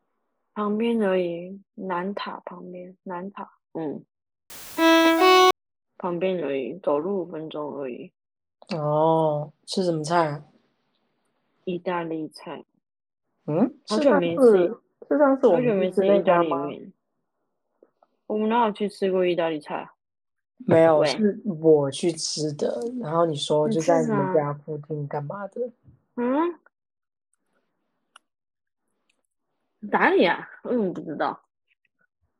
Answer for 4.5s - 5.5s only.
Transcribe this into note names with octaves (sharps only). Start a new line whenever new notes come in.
E4
F#4